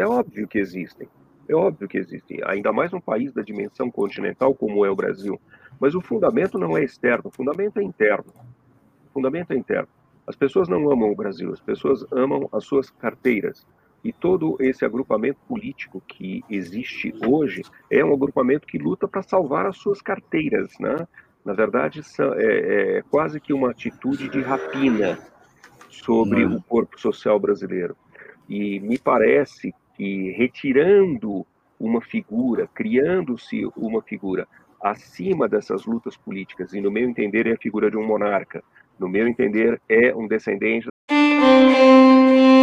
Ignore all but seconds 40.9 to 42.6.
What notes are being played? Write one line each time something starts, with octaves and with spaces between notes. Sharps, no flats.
D4
C4
C4
C4